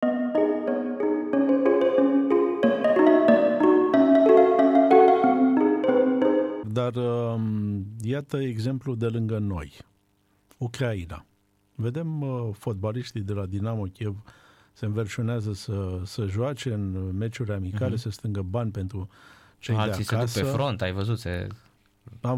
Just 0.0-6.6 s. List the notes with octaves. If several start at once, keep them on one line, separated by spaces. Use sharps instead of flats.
B3 D#5
D#4 G#4 D#5
B3 C#5
D#4 G#4
C#4 C#5
C5
F4 G#4 C#5
C5
C#4
F4 G#4
A#3 C#5
D#5
D#4 F#4
E5
A#3 D5
D#4 F#4
C#4 E5
E5
F#4 A4
F5
C#4 E5
F5
F#4 A4 F#5
F5
C4
D#4 G#4
C5
C4 B4
D#4 G#4 C5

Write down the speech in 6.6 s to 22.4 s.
dar um, iată exemplu de lângă noi. Ucraina. Vedem uh, fotbaliștii de la Dinamo Kiev se înverșunează să, să joace în meciuri amicale, uh-huh. să strângă bani pentru cei Mhm. Alții de acasă. se duc pe front, ai văzut, se... Am